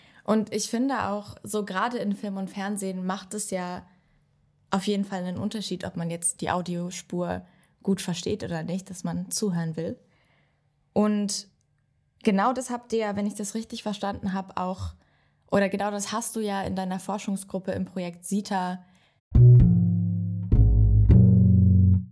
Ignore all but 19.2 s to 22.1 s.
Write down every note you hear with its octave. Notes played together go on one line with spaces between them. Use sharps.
B2 G3
G#2 F3
A1 G#2
F#2 A#2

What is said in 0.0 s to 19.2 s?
Und ich finde auch, so gerade in Film und Fernsehen macht es ja auf jeden Fall einen Unterschied, ob man jetzt die Audiospur gut versteht oder nicht, dass man zuhören will. Und genau das habt ihr, wenn ich das richtig verstanden habe, auch, oder genau das hast du ja in deiner Forschungsgruppe im Projekt SITA